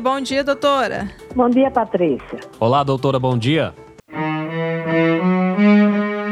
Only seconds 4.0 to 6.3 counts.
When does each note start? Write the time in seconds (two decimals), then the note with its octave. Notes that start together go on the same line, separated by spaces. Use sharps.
4.13 D#3
4.48 E3
4.84 E3
5.21 F#3
5.56 G#3
5.92 G#3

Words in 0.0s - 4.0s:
Bom dia, doutora. Bom dia, Patrícia. Olá, doutora, bom dia.